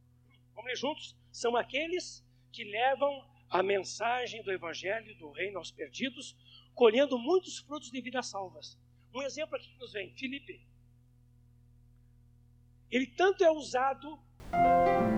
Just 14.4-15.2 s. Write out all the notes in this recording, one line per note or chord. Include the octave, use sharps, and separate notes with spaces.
C3 F3 F5
C5
G4
A2 G3